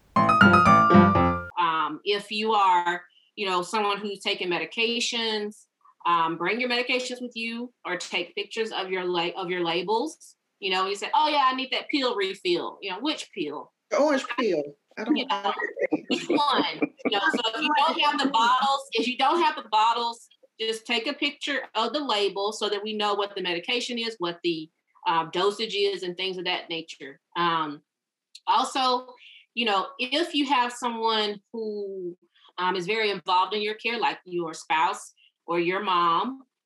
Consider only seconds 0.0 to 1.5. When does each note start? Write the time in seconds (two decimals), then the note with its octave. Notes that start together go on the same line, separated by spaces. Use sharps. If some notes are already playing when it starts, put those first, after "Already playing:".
0.16 A1 C6
0.29 D#6
0.41 G2 F3 F6
0.53 D#6
0.65 A1 D6
0.90 G2 F3
1.15 F2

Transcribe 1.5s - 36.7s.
Um, if you are, you know, someone who's taking medications, um, bring your medications with you or take pictures of your la- of your labels. You know, you say, "Oh yeah, I need that pill refill." You know, which pill? The orange pill. I don't you know, which one? You know, so if you don't have the bottles, if you don't have the bottles, just take a picture of the label so that we know what the medication is, what the uh, dosage is, and things of that nature. Um, also, you know, if you have someone who um, is very involved in your care, like your spouse or your mom,